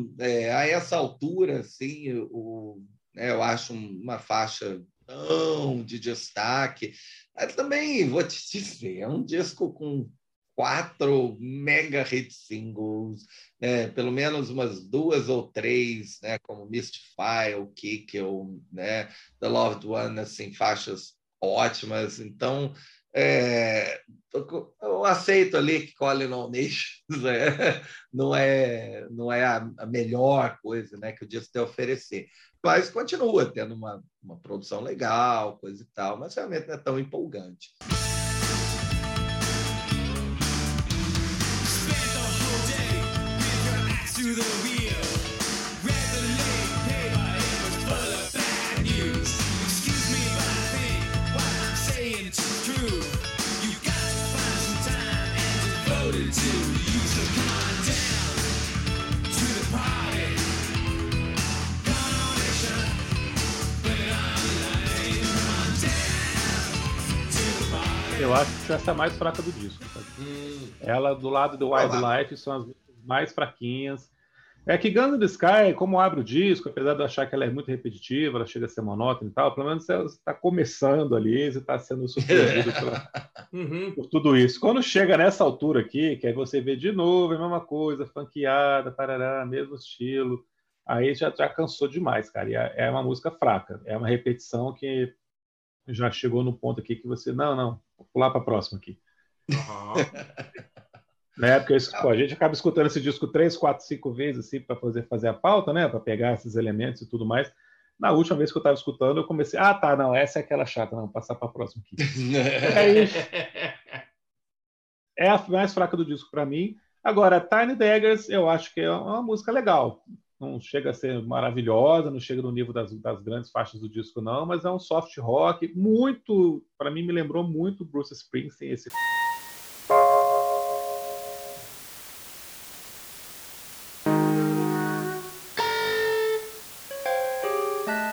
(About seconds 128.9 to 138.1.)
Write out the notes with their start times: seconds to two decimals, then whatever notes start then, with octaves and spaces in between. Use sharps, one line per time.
128.94 A#5
129.90 G#4 C#5 D#5 F5 C6
134.06 D#3 G#3 D#4 F#4
134.35 A#4
134.55 F#4
135.59 A4 A#5
136.91 C#5
137.06 C5 F5 G5 G#6
137.42 G4 G#4 C#5 G5
137.87 A3 D#5 A5 F#6 B6